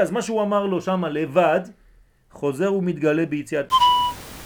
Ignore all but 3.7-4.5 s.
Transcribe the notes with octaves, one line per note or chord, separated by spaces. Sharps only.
C6
B5